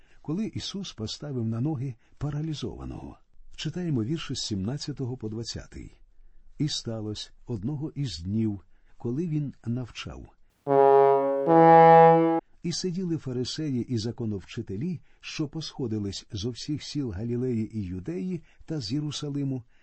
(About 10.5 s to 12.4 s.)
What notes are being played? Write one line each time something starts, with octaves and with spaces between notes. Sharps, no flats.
C#3
E3